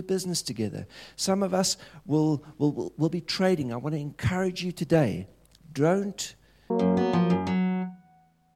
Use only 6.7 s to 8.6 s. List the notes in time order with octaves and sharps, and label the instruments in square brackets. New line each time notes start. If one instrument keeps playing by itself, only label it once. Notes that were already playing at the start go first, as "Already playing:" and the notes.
Already playing: [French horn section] F#3 A#3
[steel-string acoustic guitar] F#2
B3
F3
F#2
F#3